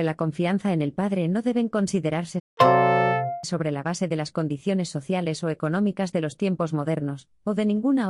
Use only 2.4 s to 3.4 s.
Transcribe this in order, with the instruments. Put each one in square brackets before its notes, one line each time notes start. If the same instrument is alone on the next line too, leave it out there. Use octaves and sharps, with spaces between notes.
[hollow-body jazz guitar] C3 C5 C6 [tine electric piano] F#3 D5 [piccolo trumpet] A4 [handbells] F5